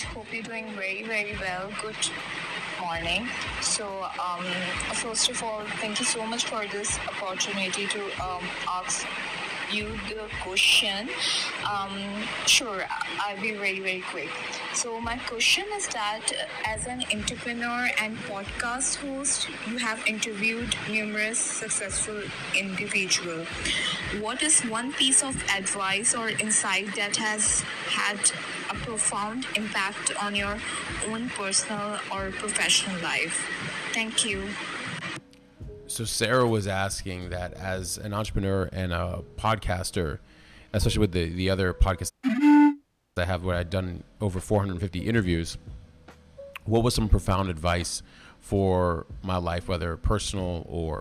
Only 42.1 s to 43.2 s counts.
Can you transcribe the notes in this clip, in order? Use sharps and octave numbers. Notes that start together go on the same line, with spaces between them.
C4
A3
B3
D4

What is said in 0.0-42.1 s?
hope you're doing very, very well. Good morning. So, um, first of all, thank you so much for this opportunity to um, ask you the question. Um, sure, I'll be very, very quick. So, my question is that as an entrepreneur and podcast host, you have interviewed numerous successful individuals. What is one piece of advice or insight that has had a profound impact on your own personal or professional life? Thank you. So Sarah was asking that as an entrepreneur and a podcaster, especially with the the other podcasts